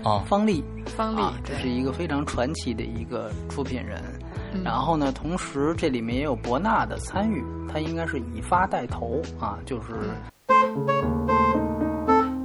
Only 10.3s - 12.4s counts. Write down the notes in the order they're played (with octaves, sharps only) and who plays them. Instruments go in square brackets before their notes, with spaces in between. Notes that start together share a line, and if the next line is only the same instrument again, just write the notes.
[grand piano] A3 [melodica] C5
[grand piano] C#3
[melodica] C#5
[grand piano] D#2
[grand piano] A3 [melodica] C5
[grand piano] D#4
D#4
[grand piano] C4 [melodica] A4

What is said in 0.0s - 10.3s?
方丽，方丽，这是一个非常传奇的一个出品人。然后呢，同时这里面也有博纳的参与，他应该是以发带头啊，就是。